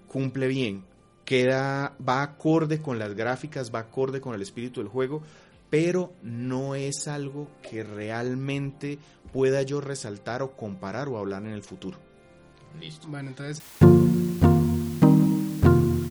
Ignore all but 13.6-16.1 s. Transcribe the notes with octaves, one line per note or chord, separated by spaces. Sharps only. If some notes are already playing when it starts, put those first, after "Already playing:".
G2 D3 F3 A#3 F4
F2 D#3 A#3 F4
D#3 G3 C4 D#4
F2 C3 D#3 A#3 F4